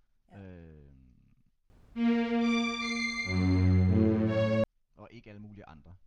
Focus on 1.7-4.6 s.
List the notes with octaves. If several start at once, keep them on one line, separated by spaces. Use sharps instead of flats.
A#3
D6
C7
F#2
A2
C#5